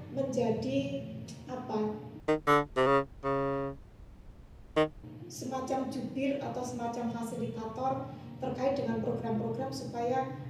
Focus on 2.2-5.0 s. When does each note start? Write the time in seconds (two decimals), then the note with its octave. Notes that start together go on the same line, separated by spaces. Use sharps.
2.28 D#3
2.47 D3
2.76 C3
2.86 C#3
3.24 C#3
4.76 D#3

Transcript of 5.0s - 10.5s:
semacam jubir atau semacam fasilitator terkait dengan program-program supaya